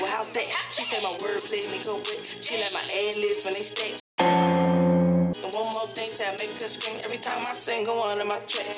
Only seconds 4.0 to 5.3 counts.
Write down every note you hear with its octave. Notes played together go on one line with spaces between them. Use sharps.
F2 C#4 F4 C5 F#5 A5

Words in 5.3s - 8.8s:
And one more thing, say I make her scream every time I sing. Go on in my track.